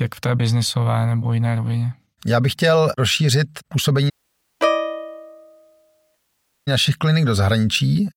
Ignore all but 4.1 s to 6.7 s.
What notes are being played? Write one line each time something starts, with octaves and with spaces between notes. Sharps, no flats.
E4 D5 D#5